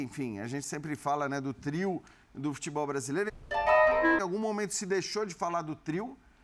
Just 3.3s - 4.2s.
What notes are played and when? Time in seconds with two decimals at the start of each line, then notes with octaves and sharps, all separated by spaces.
3.51 D5 F5 A5
3.67 D#5 F#5 B5 E6
3.87 C4 A#4
4.03 E4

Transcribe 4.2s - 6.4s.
Em algum momento se deixou de falar do trio